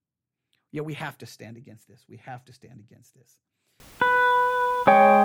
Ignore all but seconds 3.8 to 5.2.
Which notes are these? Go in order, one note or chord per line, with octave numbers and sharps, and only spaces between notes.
B4
G#3 C#5 G5